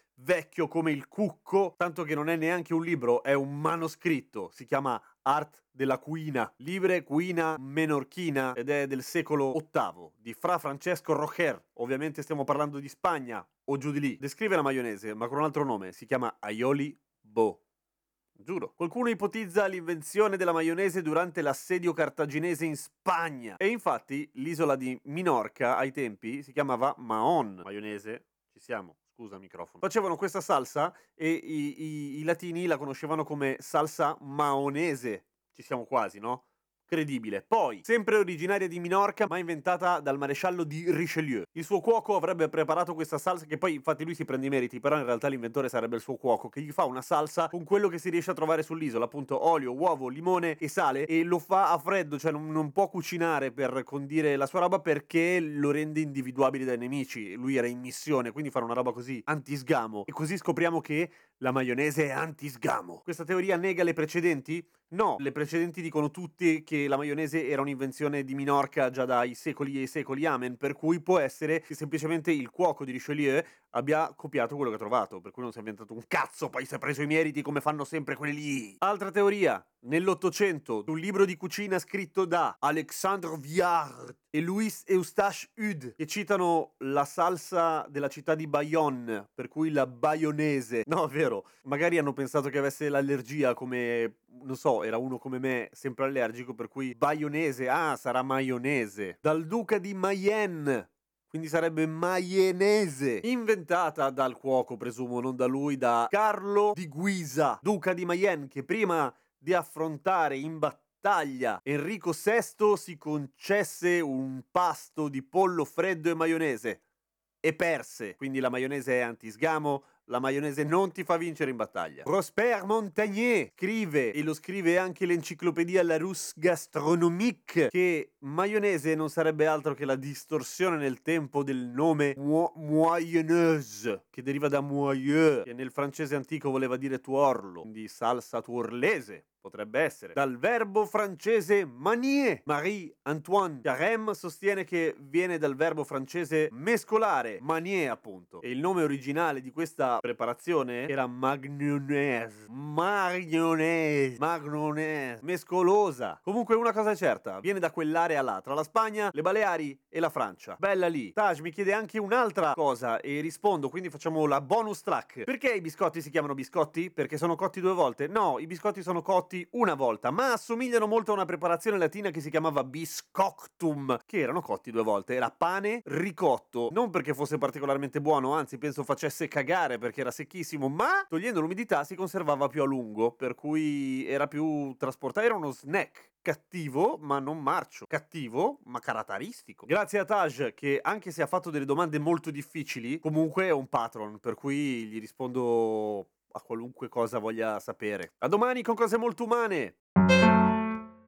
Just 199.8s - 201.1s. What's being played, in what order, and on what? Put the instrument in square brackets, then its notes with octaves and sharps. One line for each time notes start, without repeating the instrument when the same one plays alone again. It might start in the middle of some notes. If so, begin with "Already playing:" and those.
[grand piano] F#2
[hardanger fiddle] C5
[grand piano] A3